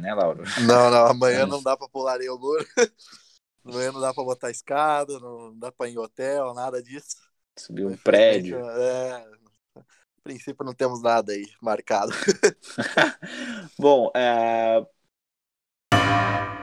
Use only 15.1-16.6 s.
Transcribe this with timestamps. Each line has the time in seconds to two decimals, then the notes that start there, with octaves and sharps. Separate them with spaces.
15.92 A1 G2 F5 D6 A6 F#7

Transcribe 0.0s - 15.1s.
né, Lauro? Não, não, amanhã não dá para pular nenhum muro. Amanhã não dá para botar escada, não dá para ir em hotel, nada disso. Subir um prédio. É, a princípio não temos nada aí marcado. Bom, é,